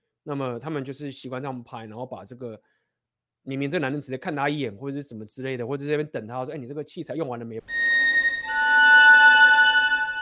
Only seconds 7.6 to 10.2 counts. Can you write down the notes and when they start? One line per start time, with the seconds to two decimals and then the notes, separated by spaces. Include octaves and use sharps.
7.71 A#6
8.49 A5 F#6